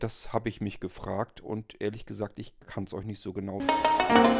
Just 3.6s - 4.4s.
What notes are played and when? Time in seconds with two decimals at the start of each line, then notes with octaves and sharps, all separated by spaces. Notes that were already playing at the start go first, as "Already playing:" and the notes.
Already playing: C#4
3.69 D#4
3.85 D#4
4.00 F#4
4.10 A#3
4.15 C4 F#4
4.24 F4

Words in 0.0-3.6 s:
Das habe ich mich gefragt und ehrlich gesagt, ich kann es euch nicht so genau